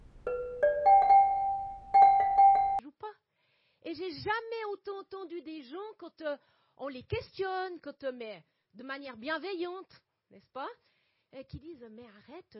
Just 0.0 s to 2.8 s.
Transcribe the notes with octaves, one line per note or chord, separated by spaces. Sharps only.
B4
D5
G5
F#5
G5
G5
F#5
F5
G5
F#5